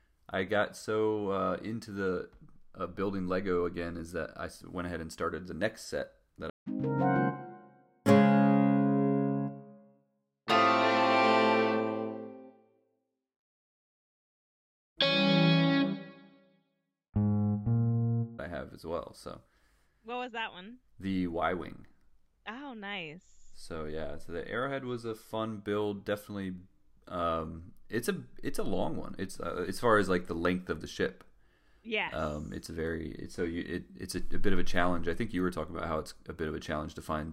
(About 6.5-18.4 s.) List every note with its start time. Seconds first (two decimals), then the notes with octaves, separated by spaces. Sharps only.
6.66 E3 G#3 C4 D#4
6.80 C#3 D4 A#4
6.98 F#3 C#4 C5 F5 F#5
7.15 D#3 G#3 A#3 F4
8.06 C#3 G#3 C4 C#4
10.49 A2 A3 C4 F4 G4 D#6
15.02 E3 G3 C#4 C#5
17.16 G#2
17.66 A#2